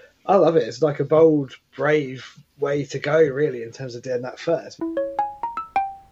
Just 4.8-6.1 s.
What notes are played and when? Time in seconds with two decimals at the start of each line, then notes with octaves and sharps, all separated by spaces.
4.81 E4
4.97 C#5
5.19 G#5
5.43 A#5
5.57 E6
5.76 G5